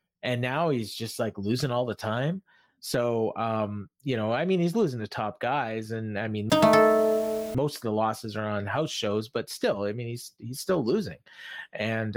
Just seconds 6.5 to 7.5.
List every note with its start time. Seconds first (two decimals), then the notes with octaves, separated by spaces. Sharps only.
6.52 D#4
6.62 A3
6.73 A4